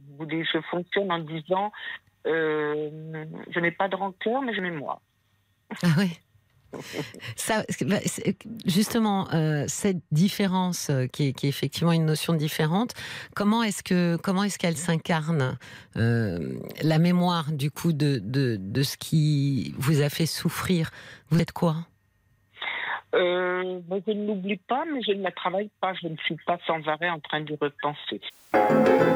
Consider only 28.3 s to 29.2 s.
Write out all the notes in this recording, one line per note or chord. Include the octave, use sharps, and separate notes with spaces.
G#4 C5 C#5 E5 F#5
D#3 A3 C4 C5
G#3 B3 C4 G#4 A4
E3 G#3 A4 B4 C5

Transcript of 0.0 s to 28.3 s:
Je fonctionne en disant, euh, je n'ai pas de rancœur, mais je mémoire. Ah oui. Ça, bah, justement, euh, cette différence euh, qui est, qui est effectivement une notion différente, comment est-ce que comment est-ce qu'elle s'incarne euh, la mémoire du coup de, de de ce qui vous a fait souffrir? Vous êtes quoi? Euh, ben, je ne l'oublie pas, mais je ne la travaille pas. Je ne suis pas sans arrêt en train d'y repenser.